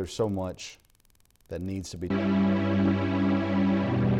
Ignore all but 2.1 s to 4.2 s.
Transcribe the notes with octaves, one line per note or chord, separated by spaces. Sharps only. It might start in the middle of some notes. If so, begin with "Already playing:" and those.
Already playing: G2 G3 C#4 E4
E2 B2 G3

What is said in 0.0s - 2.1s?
there's so much that needs to be